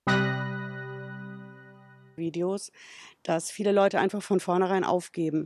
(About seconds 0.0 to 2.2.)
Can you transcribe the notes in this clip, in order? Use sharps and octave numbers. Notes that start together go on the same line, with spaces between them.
C3 G3 B5 D#6 F#6 A#6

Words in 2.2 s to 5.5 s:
Videos, dass viele Leute einfach von vornherein aufgeben.